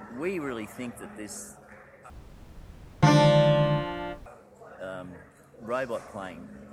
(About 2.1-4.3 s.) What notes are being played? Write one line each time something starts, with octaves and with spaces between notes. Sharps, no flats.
D3 D#3 F3 G#3 D4